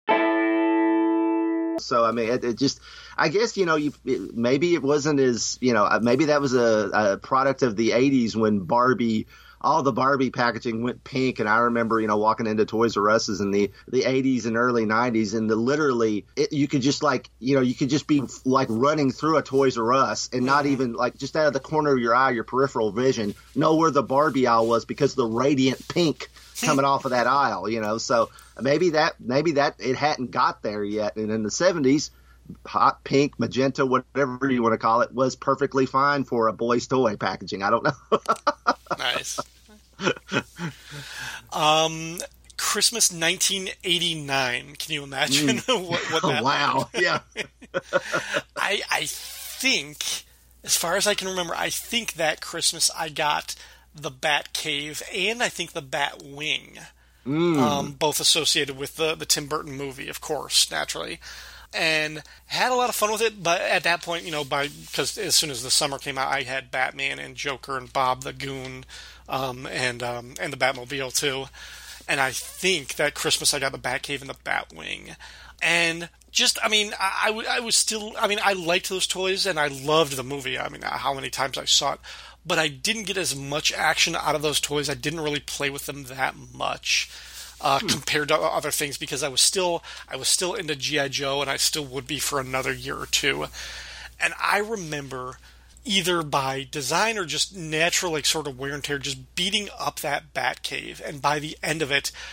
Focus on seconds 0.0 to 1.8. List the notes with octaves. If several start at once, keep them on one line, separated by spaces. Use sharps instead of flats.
E4 A4